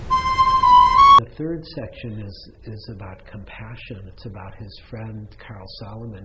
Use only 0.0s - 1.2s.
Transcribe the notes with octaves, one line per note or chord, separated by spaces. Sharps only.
C6
C6
B5
C6
C#6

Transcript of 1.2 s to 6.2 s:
the third section is, is about compassion. It's about his friend Carl Solomon,